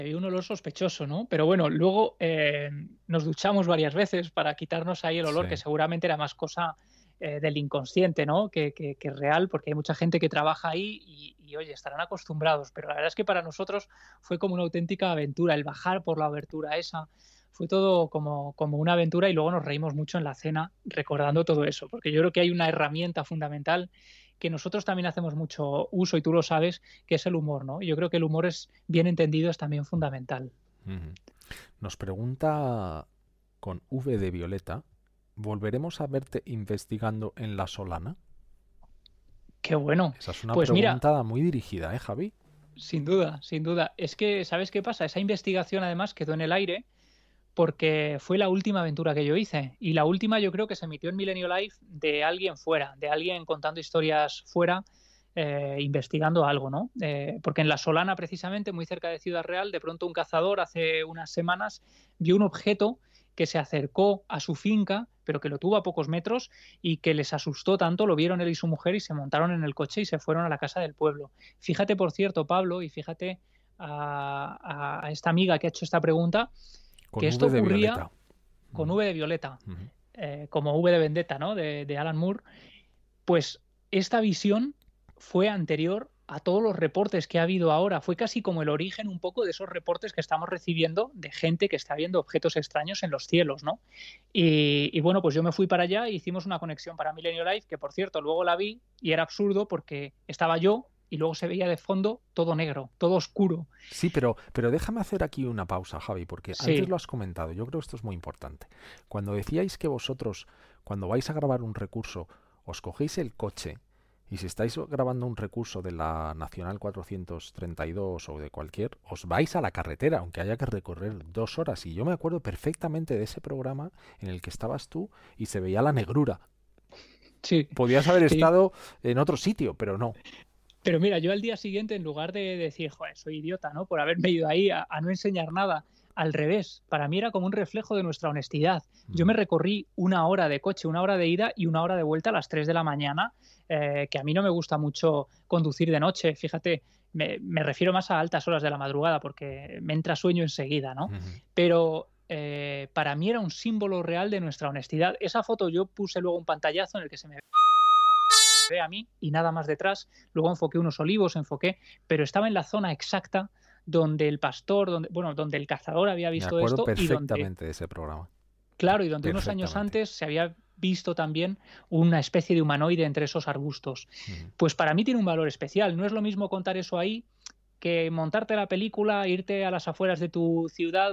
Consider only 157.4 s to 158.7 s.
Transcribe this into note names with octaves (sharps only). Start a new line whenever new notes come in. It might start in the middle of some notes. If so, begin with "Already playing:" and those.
D#6
A4